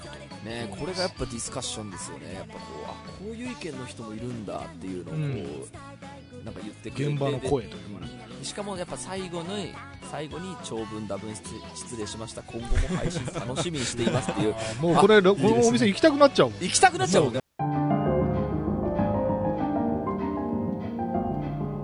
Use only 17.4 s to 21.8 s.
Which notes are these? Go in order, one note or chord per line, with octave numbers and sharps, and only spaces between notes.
D3 G5
D4
G#3 F5
D2 C5
G#2
G#3
D#3
G#1
F3 D5
G#2 G#5
C4 A#5
G#2 A#5
D#3 G#5
D4 G5
A#3 A#5
D#2
G3 C6
D4 A#5
A#3 G#5
G#2
G#2
A#3
F3 G5
G#1 F5
D3
D4
G#3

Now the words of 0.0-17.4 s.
とね、これがやっぱディスカッションですよね。やっぱこう、あ、こういう意見の人もいるんだっていうのをこう、なんか言ってくれて。現場の声というか。ねでしかもやっぱ最後に最後に長文多文失失礼しました。今後も配信楽しみにしていますっていう。もうこれこのお店行きたくなっちゃう行きたくなっちゃうもんね。